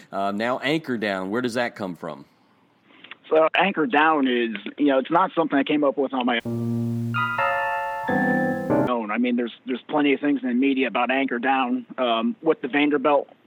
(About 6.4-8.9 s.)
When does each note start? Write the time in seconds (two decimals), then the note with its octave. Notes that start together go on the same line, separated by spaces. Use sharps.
6.45 A#2
7.14 B5 D#6 F6
7.38 C#5 F5 A5 A#5 E6
8.08 G2 E3 B3 C4 G#6 A6
8.70 C3 D#3 G#3 A#3 C#4 D4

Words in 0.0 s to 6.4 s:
Uh, now Anchor Down. Where does that come from? So anchor down is you know it's not something I came up with on my